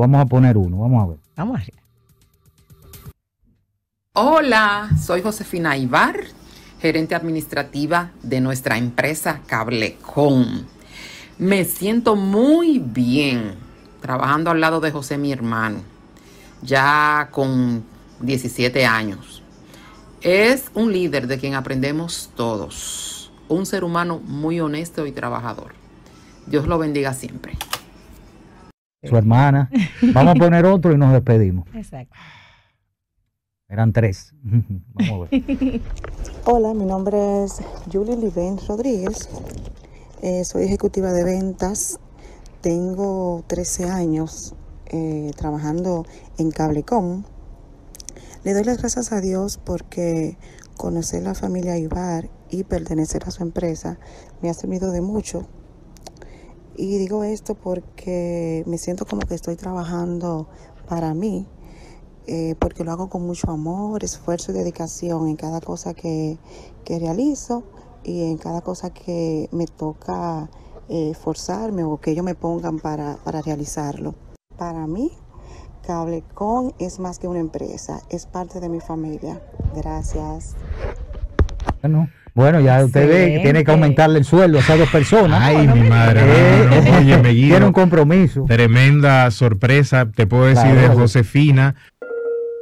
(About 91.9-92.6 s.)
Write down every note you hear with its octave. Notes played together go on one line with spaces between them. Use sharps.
B4
A#4
B4
A#4